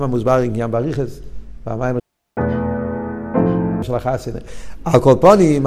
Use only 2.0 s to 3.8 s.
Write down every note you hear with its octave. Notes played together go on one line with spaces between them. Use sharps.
F1 E2 B2 B3
B1 A2 F3 A3 C4